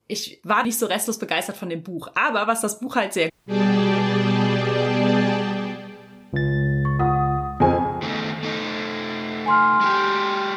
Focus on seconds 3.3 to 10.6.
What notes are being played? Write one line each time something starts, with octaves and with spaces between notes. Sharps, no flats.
B2 G3 G#4 D5 G5 A5
C#2 A6
C#6
F4 F#5 D#6
F2 F4 G#4 C5 G#5
D#3 A3
A3 D#4
G#5 C6 F6
G#3 G4